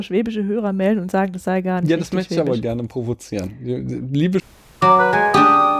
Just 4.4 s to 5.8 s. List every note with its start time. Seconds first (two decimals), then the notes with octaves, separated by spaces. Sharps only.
4.82 F#3 D6
4.99 B4
5.13 G#3 G#5
5.34 D4 G4 D#6